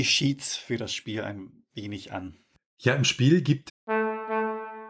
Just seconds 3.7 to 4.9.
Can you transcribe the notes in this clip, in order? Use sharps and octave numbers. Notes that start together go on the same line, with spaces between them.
A3
A3